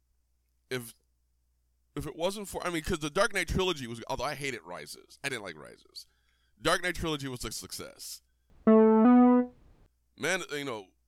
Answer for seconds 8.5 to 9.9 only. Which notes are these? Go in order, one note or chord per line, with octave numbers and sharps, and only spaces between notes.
A3
B3